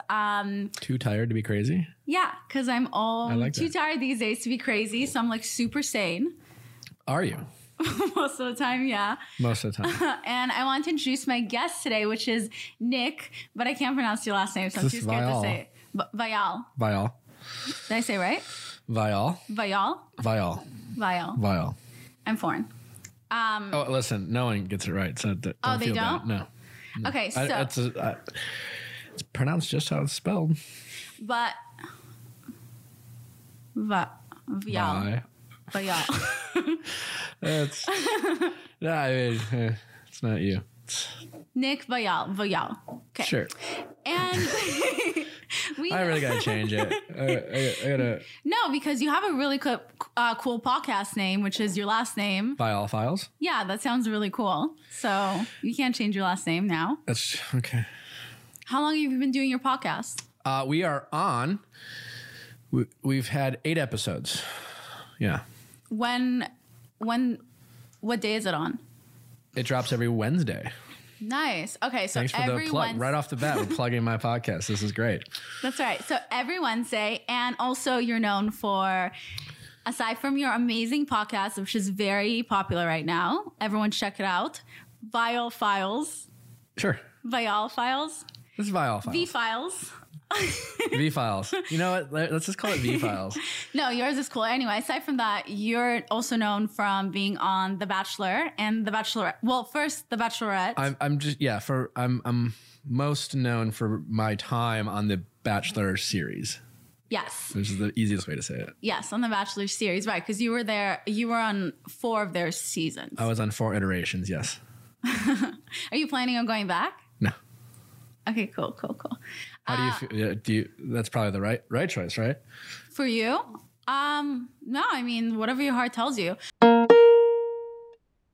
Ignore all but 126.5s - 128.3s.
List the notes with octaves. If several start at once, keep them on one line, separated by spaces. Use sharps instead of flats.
A#3
A#4